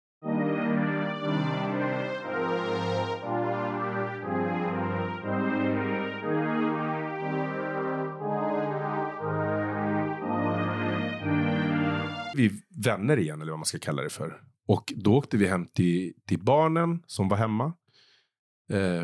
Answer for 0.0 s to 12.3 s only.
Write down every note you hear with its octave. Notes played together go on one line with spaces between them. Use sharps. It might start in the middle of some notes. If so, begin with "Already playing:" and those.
D#3 G3 A#3 D4 D#5
D5
C3 D#3 G3 D4
C5
G#2 F3 C4 A#4
A#2 G3 D4 F4
G4
G2 F3 C4 G#4
A#4
G#2 G3 C4 D#4 C5
A#4
D#3 A#3 D#4 G#4
G4
D#3 G3 C4
D3 G#3 D#4 G#4
G4
G#2 D#3 G#3 D#4 A#4
G4
G#2 F3 A#3 D4 D#5
D#5
G2 D#3 A#3 D4 G5
F5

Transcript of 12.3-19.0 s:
vi vänner igen, eller vad man ska kalla det för. Och då åkte vi hem till, till barnen som var hemma eh,